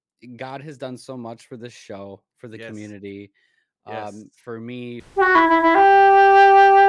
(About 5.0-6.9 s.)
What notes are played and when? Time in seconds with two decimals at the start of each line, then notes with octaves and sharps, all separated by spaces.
5.16 G4
5.21 F#4
5.35 E4
5.49 E4
5.62 E4
5.74 G4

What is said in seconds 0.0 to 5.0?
God has done so much for this show, for the yes. community. Yes. Um, for me,